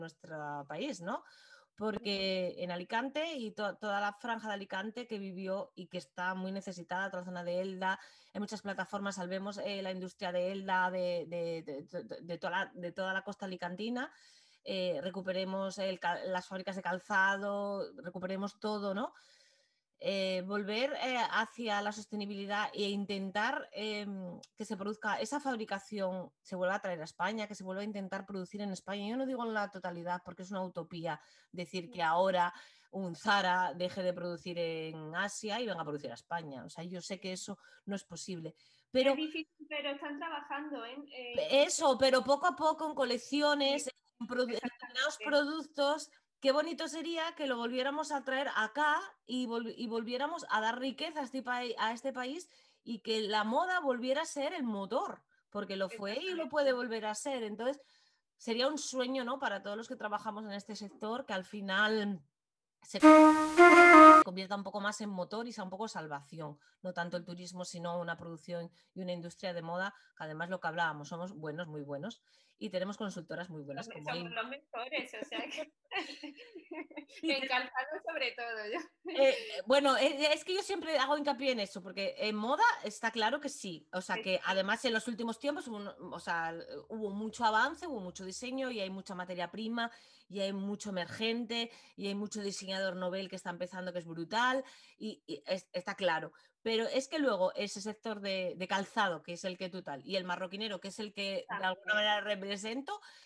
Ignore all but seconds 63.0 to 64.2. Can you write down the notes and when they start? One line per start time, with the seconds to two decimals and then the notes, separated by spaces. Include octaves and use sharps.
63.03 D#4
63.57 F4
63.71 D#4
63.75 F4
63.93 D#4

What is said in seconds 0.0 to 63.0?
nuestro país, ¿no? porque en Alicante y toda la franja de Alicante que vivió y que está muy necesitada, toda la zona de Elda, en muchas plataformas salvemos eh, la industria de Elda, de, toda, la, costa alicantina, eh, recuperemos las fábricas de calzado, recuperemos todo, ¿no? Eh, volver eh, hacia la sostenibilidad e intentar em, que se produzca esa fabricación, se vuelva a traer a España, que se vuelva a intentar producir en España. Yo no digo en la totalidad porque es una utopía decir que ahora un Zara deje de producir en Asia y venga a producir a España. O sea, yo sé que eso no es posible. Pero, es difícil, pero están trabajando en... Eso, pero poco a poco en colecciones, en, determinados productos qué bonito sería que lo volviéramos a traer acá y, volviéramos a dar riqueza a este, a este país y que la moda volviera a ser el motor, porque lo fue y lo puede volver a ser. Entonces, sería un sueño ¿no? para todos los que trabajamos en este sector que al final se